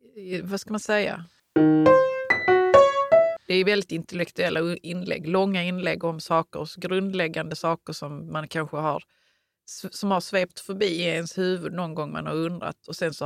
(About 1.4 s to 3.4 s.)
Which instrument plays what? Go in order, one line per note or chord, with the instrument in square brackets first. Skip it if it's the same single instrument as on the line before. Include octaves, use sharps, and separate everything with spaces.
[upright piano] D#3
C5
B6
F#4
C#5
E5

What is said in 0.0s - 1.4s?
vad ska man säga?